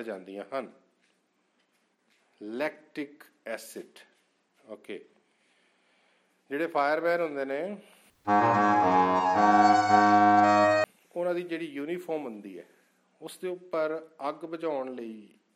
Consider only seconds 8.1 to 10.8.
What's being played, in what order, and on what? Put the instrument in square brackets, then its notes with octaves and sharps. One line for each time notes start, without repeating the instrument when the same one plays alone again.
[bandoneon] G#2 [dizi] G#5
[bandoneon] A#2
G#2
F#2
[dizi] A#5
G#5
[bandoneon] G#2 [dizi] F#5
[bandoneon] G#2
[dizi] F#5
D#5